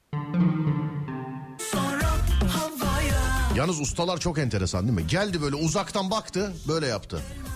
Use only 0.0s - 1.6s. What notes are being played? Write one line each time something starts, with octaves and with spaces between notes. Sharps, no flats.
D3
F3
D#3
D3
C3